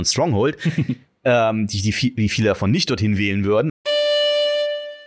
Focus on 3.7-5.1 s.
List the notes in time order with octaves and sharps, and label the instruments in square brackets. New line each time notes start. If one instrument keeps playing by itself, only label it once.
[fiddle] D5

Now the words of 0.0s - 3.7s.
und Stronghold. ähm, die, die, wie viele davon nicht dorthin wählen würden.